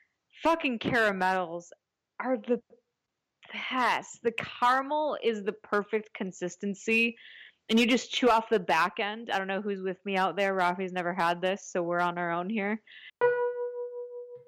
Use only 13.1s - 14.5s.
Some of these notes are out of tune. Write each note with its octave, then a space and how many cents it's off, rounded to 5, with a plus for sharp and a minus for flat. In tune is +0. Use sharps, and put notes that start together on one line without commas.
B4 -25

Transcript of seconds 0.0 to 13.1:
Fucking caramels are the best. The caramel is the perfect consistency. And you just chew off the back end. I don't know who's with me out there. Rafi's never had this, so we're on our own here.